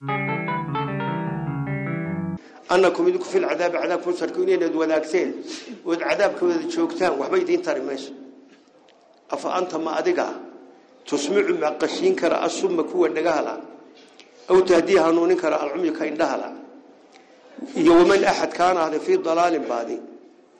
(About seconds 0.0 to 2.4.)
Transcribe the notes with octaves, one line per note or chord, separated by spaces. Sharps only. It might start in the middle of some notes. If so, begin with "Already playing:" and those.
Already playing: C#3
G3 G#4
E3 A4
D2 B4
C#3
A4
G3
A#4
E3
D2
C#3
G3
E3
F#2